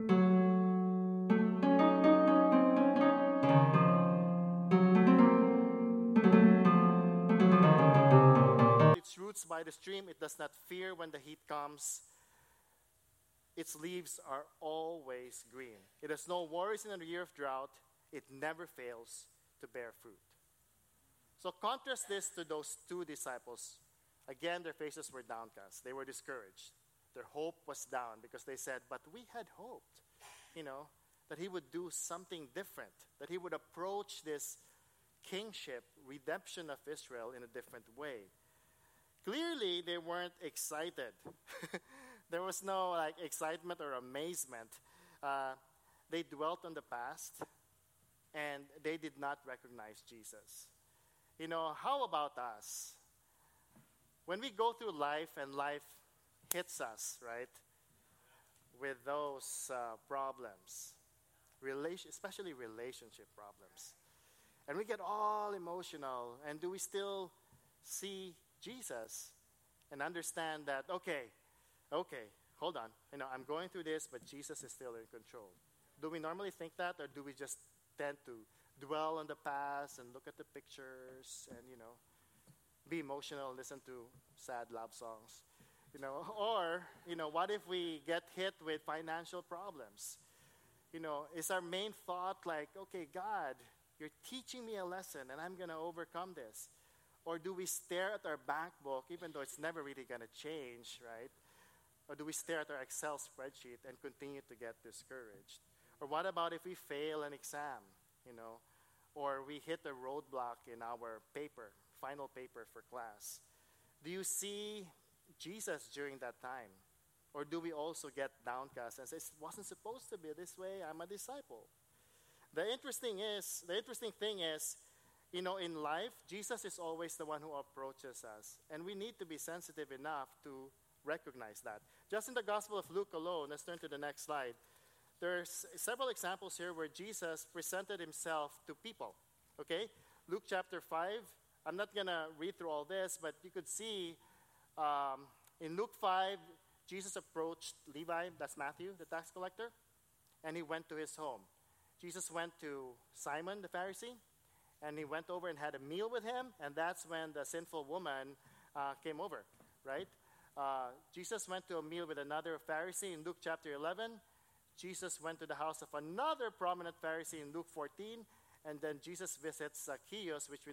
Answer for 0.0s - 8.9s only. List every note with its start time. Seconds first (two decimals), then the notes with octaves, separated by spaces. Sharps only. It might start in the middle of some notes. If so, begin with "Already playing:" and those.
Already playing: A3
0.09 F#3
1.30 A3
1.63 C#4
1.79 D#4
2.04 D#4
2.27 C#4
2.52 C4
2.76 C#4
2.96 C#4 D#4
3.43 C#3
3.49 D#3
3.73 F3
4.71 F#3
4.95 A3
5.07 C4
5.18 A#3
6.16 A3
6.24 F#3
6.32 A3
6.65 F3
7.29 A3
7.40 F#3
7.51 F3
7.63 D#3
7.78 C#3
7.94 C#3
8.11 C3
8.35 A#2
8.59 A#2
8.79 D#3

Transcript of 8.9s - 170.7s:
its roots by the stream. It does not fear when the heat comes. Its leaves are always green. It has no worries in a year of drought. It never fails to bear fruit. So contrast this to those two disciples Again, their faces were downcast. They were discouraged. Their hope was down because they said, But we had hoped, you know, that he would do something different, that he would approach this kingship, redemption of Israel in a different way. Clearly, they weren't excited. there was no like excitement or amazement. uh, they dwelt on the past and they did not recognize Jesus. You know, how about us? When we go through life and life hits us, right, with those uh, problems, relation, especially relationship problems, and we get all emotional, and do we still see Jesus and understand that, okay, okay, hold on, you know, I'm going through this, but Jesus is still in control? Do we normally think that, or do we just tend to dwell on the past and look at the pictures and, you know, be emotional and listen to sad love songs? You know, or, you know, what if we get hit with financial problems? You know, is our main thought like, okay, God, you're teaching me a lesson and I'm going to overcome this? Or do we stare at our bank book, even though it's never really going to change, right? Or do we stare at our Excel spreadsheet and continue to get discouraged? Or what about if we fail an exam, you know, or we hit a roadblock in our paper, final paper for class? Do you see Jesus during that time? Or do we also get downcast and say, it wasn't supposed to be this way, I'm a disciple? The interesting is, the interesting thing is, you know, in life, Jesus is always the one who approaches us. And we need to be sensitive enough to recognize that. Just in the Gospel of Luke alone, let's turn to the next slide. There's several examples here where Jesus presented himself to people. Okay? Luke chapter 5. I'm not going to read through all this, but you could see um, in Luke 5, Jesus approached Levi, that's Matthew, the tax collector, and he went to his home. Jesus went to Simon the Pharisee, and he went over and had a meal with him, and that's when the sinful woman uh, came over, right? Uh, Jesus went to a meal with another Pharisee in Luke chapter 11, Jesus went to the house of another prominent Pharisee in Luke 14, and then Jesus visits Zacchaeus, which we